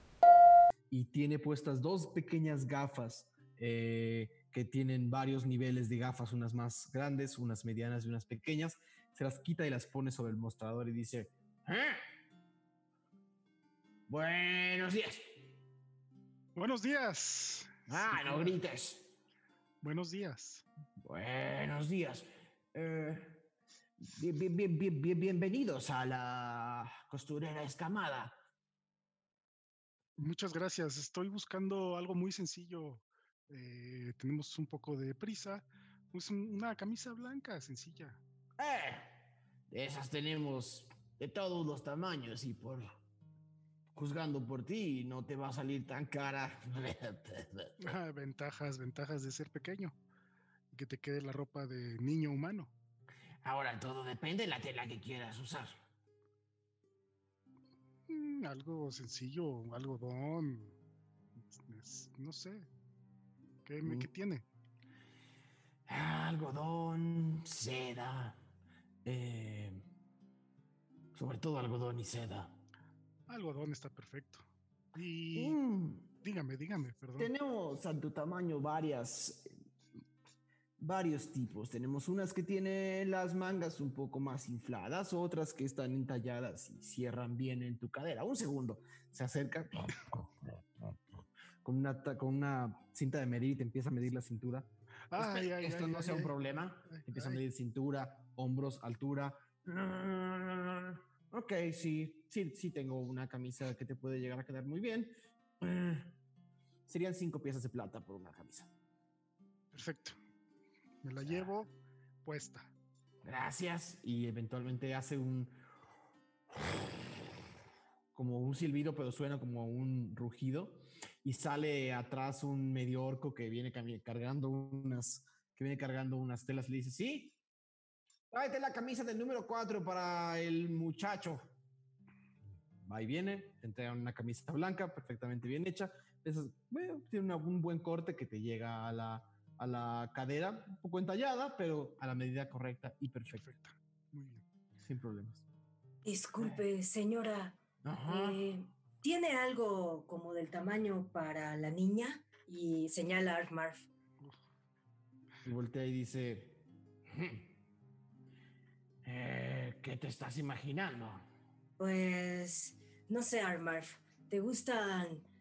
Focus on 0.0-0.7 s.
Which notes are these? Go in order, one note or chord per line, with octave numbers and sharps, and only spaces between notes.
F5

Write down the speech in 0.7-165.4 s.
y tiene puestas dos pequeñas gafas eh, que tienen varios niveles de gafas, unas más grandes, unas medianas y unas pequeñas. Se las quita y las pone sobre el mostrador y dice, "Ah. Buenos días. Buenos días. Ah, no grites. Buenos días. Buenos días. Eh, bien- bien- bien- bien- bien- bienvenidos a la costurera escamada. Muchas gracias. Estoy buscando algo muy sencillo. Eh, tenemos un poco de prisa. Pues un- una camisa blanca, sencilla. Eh, de esas tenemos de todos los tamaños y por juzgando por ti no te va a salir tan cara. Ah, ventajas, ventajas de ser pequeño. Que te quede la ropa de niño humano. Ahora todo depende de la tela que quieras usar. Mm, algo sencillo, algodón. es- no sé. ¿Qué, Mm. tiene? Algodón, seda, eh, sobre todo algodón y seda. Algodón está perfecto. Y Mm, dígame, dígame, perdón. Tenemos a tu tamaño varias, varios tipos. Tenemos unas que tienen las mangas un poco más infladas, otras que están entalladas y cierran bien en tu cadera. Un segundo, se acerca con una, con una cinta de medir y te empieza a medir la cintura. Ay, esto ay, no ay, sea un problema. Ay, Empieza a medir cintura, hombros, altura. Ok, sí, sí, sí tengo una camisa que te puede llegar a quedar muy bien. Serían cinco piezas de plata por una camisa. Perfecto. Me la llevo puesta. Gracias. Y eventualmente hace un como un silbido, pero suena como un rugido. Y sale atrás un medio orco que viene cargando unas, que viene cargando unas telas. y Le dice, sí, tráete la camisa del número 4 para el muchacho. Va y viene, te entregan una camisa blanca, perfectamente bien hecha. Esas, bueno, tiene una- un buen corte que te llega a la, a la cadera, un poco entallada, pero a la medida correcta y perfecta, Perfecta. Muy bien. sin problemas. Disculpe, señora, Ajá. eh, ¿tiene algo como del tamaño para la niña? Y señala a Armarf. Y voltea y dice, "Hmm. Eh, ¿qué te estás imaginando? Pues, no sé, Armarf, ¿te gustan